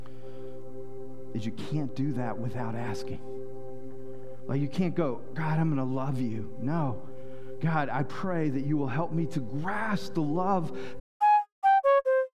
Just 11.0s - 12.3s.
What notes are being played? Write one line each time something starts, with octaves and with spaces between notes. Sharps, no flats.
G#5
G5
C#5
C5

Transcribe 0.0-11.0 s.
is you can't do that without asking. Like you can't go, God, I'm going to love you. No. God, I pray that you will help me to grasp the love